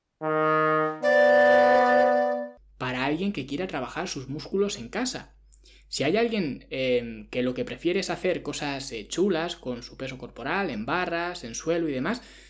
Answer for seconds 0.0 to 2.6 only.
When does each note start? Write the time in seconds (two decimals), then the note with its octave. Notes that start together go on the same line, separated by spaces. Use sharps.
0.22 D#3
1.03 B3 C5 D5